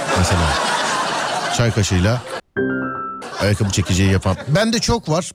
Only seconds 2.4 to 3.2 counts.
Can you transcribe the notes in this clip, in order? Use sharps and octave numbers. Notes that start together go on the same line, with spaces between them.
C2 C3 G3 C4 G6
F6
E6
E6